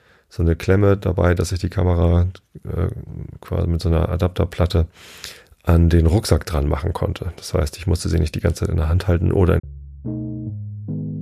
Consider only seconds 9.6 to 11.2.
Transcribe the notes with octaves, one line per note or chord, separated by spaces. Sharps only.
C#2
B2 A3 D#4
G#2
D#3 G#3 B3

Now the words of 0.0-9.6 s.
so eine Klemme dabei, dass ich die Kamera äh, quasi mit so einer Adapterplatte an den Rucksack dran machen konnte. Das heißt, ich musste sie nicht die ganze Zeit in der Hand halten oder in